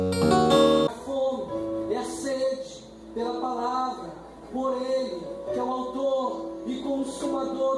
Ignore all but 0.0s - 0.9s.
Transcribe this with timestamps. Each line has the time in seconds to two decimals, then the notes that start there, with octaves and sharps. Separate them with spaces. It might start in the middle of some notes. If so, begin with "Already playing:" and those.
Already playing: F#2
0.12 A#4
0.22 D#2
0.31 F#4
0.50 D#3 C#4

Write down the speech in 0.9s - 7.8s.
fome, é a sede pela palavra, por Ele, que é o autor e consumador